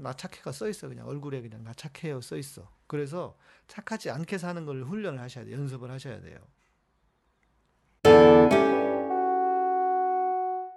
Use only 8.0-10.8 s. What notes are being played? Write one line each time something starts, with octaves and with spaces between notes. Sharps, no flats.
E2 D3 D4 A4
A3 C#4 G4
G2
F#4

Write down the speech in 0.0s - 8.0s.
나 착해가 써 있어 그냥 얼굴에 그냥 나 착해요 써 있어. 그래서 착하지 않게 사는 걸 훈련을 하셔야 돼요. 연습을 하셔야 돼요.